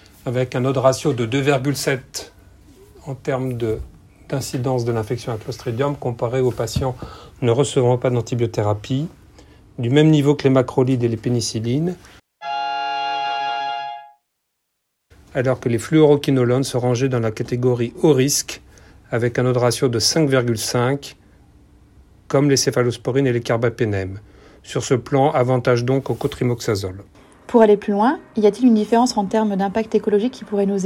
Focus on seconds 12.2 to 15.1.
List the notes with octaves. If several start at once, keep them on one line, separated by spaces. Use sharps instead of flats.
F5 G#5